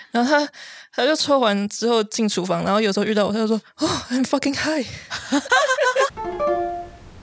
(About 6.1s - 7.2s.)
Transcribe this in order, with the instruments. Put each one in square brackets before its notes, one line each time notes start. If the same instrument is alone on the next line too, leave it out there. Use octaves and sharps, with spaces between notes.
[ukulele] A4
F4
G#4
D5
F4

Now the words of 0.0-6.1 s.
然后他 他就抽完之后进厨房，然后有时候遇到我，他就说：“哦，I'm fucking high。”